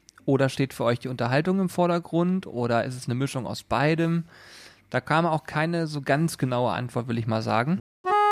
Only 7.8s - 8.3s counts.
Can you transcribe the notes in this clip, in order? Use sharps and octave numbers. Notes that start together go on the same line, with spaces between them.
F#4
G#4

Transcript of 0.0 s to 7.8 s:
Oder steht für euch die Unterhaltung im Vordergrund? Oder ist es eine Mischung aus beidem? Da kam auch keine so ganz genaue Antwort, will ich mal sagen.